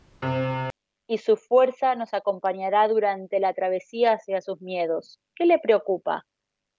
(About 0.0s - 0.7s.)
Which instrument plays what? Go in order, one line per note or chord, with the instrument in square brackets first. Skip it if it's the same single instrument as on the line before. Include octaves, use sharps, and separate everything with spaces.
[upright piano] C3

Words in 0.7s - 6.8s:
y su fuerza nos acompañará durante la travesía hacia sus miedos. ¿Qué le preocupa?